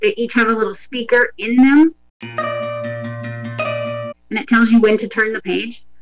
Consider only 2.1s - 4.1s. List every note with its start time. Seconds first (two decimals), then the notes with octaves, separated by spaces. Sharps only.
2.23 A#2
2.38 D#5
2.42 A#2 D5
2.63 A#2
2.85 A#2
3.04 A#2
3.24 A#2
3.45 A#2
3.59 D#5
3.65 A#2 D5
3.87 A#2